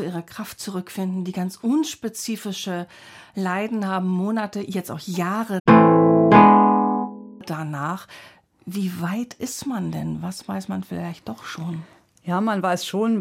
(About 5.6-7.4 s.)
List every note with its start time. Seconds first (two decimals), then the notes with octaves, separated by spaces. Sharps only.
5.68 A2 E3 A3 C4
6.32 G#3 B3 D4